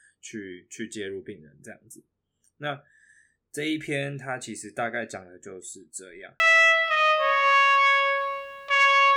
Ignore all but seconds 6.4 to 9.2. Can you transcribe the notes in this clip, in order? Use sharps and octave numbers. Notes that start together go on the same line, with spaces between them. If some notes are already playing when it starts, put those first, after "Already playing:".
Already playing: E5
D#5
C#5
C#5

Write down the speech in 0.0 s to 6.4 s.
去去介入病人这样子。那这一篇它其实大概讲的就是这样。